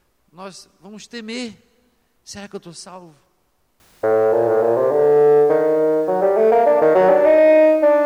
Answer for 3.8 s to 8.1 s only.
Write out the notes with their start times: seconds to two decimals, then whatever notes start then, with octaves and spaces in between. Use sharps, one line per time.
4.03 A2
4.33 A#2
4.48 A2
4.62 A#2
4.76 C3
4.92 D3
5.50 D#3
6.08 F#3
6.22 G3
6.37 A3
6.52 A#3
6.66 D4
6.81 D#3
6.95 F#3
7.10 D4
7.25 D#4
7.83 D4